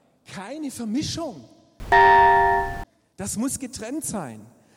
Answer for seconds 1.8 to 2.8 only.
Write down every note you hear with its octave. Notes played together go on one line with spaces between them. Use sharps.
G4 F5 G5 A#5 A6 A#6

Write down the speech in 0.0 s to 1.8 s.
Keine Vermischung.